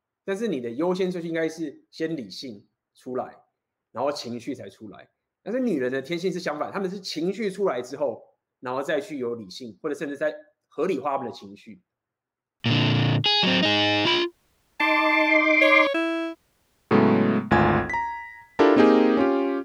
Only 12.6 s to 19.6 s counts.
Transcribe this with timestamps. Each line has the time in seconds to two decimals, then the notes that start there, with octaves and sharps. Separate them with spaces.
12.66 A#2 D3
13.26 G#4
13.43 F#3 C4
13.63 D#4 G#4
14.05 F4 B5
14.80 D#4 A5 C6 D6
15.61 C#5
15.94 E4
16.91 A2 C#3 F#3 G#3 A3 B3
17.51 G#1 D2 F4 G#5 G#6
17.90 A#5 B6
18.59 D4 E4 F4 G4 A4 A#4
18.76 A#3 C4 D#4 G4 G#4 A#4
19.17 C#4 F4 G4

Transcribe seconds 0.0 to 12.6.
但是你的优先顺序应该是先理性出来，然后情绪才出来。但是女人的天性是相反，他们是情绪出来之后，然后再去有理性，或者甚至在合理化他们的情绪。